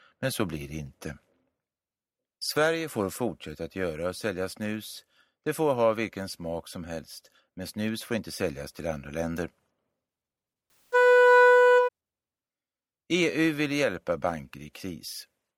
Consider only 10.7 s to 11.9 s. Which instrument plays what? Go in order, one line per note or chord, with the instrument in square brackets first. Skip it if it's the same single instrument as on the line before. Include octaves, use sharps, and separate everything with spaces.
[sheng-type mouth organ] B4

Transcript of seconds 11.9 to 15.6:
EU vill hjälpa banker i kris.